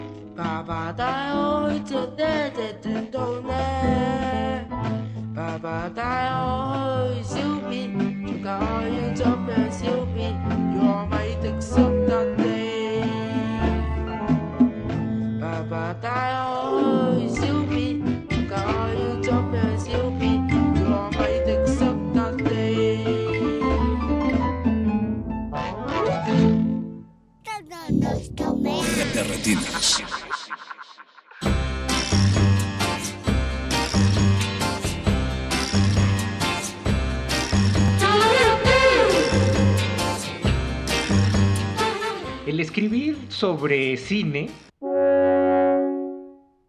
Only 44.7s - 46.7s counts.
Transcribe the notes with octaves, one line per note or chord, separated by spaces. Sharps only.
C#4 F#4